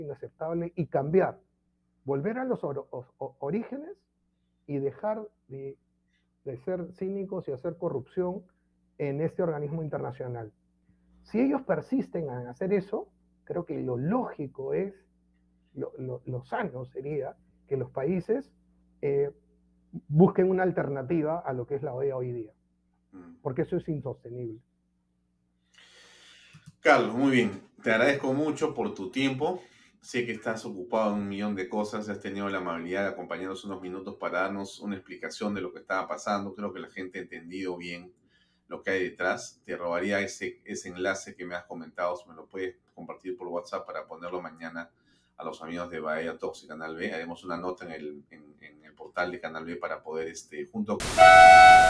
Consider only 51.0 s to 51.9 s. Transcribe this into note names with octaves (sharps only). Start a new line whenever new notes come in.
E5 F#5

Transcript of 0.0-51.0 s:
inaceptable y cambiar, volver a los orígenes y dejar de, de ser cínicos y hacer corrupción en este organismo internacional. Si ellos persisten en hacer eso, creo que lo lógico es, lo, lo, sano sería que los países eh, busquen una alternativa a lo que es la OEA hoy día, mm. porque eso es insostenible. Carlos, muy bien. Te agradezco mucho por tu tiempo. Sé que estás ocupado en un millón de cosas. Has tenido la amabilidad de acompañarnos unos minutos para darnos una explicación de lo que estaba pasando. Creo que la gente ha entendido bien lo que hay detrás. Te robaría ese, ese enlace que me has comentado. Si me lo puedes compartir por WhatsApp para ponerlo mañana a los amigos de Bahía Talks y Canal B. Haremos una nota en el, en, el portal de Canal B para poder, este, junto